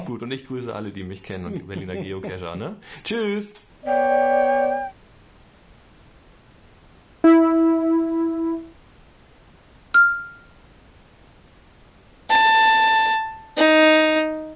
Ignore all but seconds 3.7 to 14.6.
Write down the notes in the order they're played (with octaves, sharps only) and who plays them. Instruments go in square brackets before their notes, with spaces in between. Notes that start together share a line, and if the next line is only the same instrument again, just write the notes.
[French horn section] B3 C#5 D5 [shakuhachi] G5
[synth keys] E4
[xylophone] F6
[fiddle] A5
D#4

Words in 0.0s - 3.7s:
Gut, und ich grüße alle, die mich kennen und die Berliner Geocacher, ne? Tschüss!